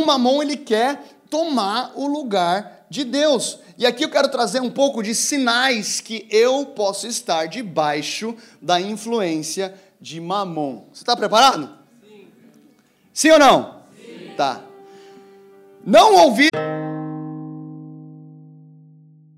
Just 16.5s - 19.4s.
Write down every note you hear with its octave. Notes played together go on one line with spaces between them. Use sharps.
D#3 C4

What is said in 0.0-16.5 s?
o mamon ele quer tomar o lugar de Deus. E aqui eu quero trazer um pouco de sinais que eu posso estar debaixo da influência de mamon. Você está preparado? Sim. Sim ou não? Sim. Tá. Não ouvir